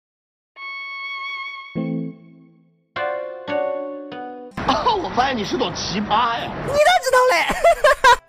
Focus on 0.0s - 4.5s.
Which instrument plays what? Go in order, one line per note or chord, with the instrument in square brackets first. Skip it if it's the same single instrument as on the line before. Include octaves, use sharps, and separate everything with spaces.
[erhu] C#6
[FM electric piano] E3 A3 C4
[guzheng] F4 F#4 C5 D5
D4 F#4 C#5
B3